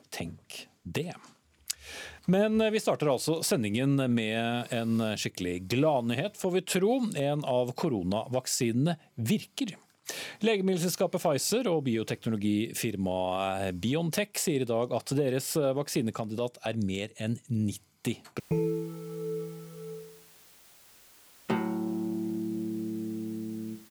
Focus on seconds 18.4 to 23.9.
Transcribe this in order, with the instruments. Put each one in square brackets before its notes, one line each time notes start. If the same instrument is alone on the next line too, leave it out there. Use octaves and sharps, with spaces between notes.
[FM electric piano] E3 A4
[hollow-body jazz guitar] A2 F#3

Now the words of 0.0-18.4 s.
Tenk det. Men vi starter altså sendingen med en skikkelig gladnyhet, får vi tro. En av koronavaksinene virker. Legemiddelselskapet Pfizer og bioteknologifirmaet Biontech sier i dag at deres vaksinekandidat er mer enn 90